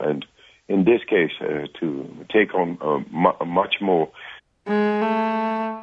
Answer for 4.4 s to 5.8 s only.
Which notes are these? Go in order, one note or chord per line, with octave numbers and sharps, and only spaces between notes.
G#3
A3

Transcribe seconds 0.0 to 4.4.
And in this case, uh, to take on uh, mu- much more